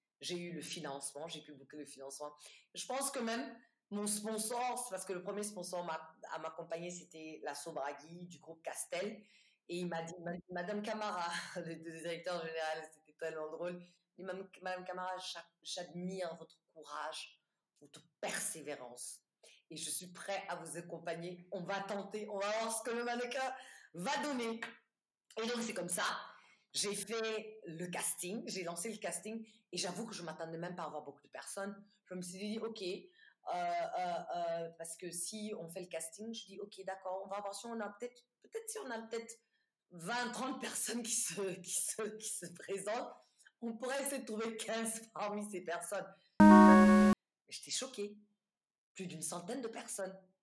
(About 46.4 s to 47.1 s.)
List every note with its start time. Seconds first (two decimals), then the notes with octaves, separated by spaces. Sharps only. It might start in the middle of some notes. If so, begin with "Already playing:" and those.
Already playing: G#3 D#4
46.50 F#4
46.68 C#5
46.88 F#4